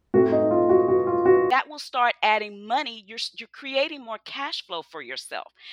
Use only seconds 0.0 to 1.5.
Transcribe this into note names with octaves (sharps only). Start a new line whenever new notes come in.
A2 A3 C4 F#4
D#4
F4
F#4
F#4
F4
F#4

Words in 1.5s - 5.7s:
that will start adding money. You're, you're creating more cash flow for yourself.